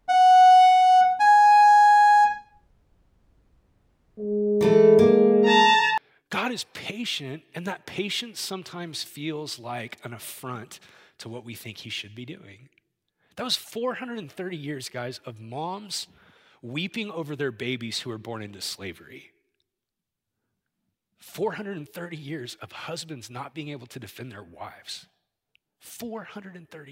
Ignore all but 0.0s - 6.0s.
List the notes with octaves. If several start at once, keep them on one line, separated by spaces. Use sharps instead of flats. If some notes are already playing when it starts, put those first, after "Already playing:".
F#5
G#5
G#3
E3 A3 A4
A#3
A5 A#5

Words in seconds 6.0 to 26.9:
God is patient, and that patience sometimes feels like an affront to what we think He should be doing. That was 430 years, guys, of moms weeping over their babies who were born into slavery. 430 years of husbands not being able to defend their wives. 430